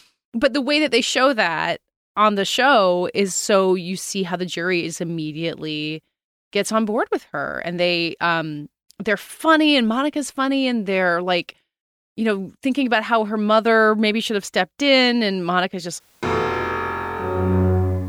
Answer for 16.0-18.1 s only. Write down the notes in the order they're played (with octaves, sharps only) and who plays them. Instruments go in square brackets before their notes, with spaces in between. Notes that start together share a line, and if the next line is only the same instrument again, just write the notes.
[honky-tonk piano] F1 [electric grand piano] B2 F4 A4
[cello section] F#2 [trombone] F#3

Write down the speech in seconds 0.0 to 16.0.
But the way that they show that on the show is so you see how the jury is immediately gets on board with her and they um they're funny and Monica's funny and they're like you know thinking about how her mother maybe should have stepped in and Monica's just